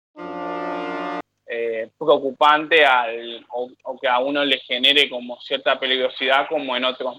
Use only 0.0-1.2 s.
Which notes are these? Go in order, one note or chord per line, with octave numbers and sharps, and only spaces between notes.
F#2 F3 D4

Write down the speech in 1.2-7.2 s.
eh, preocupante al, o, que a uno le genere como cierta peligrosidad como en otros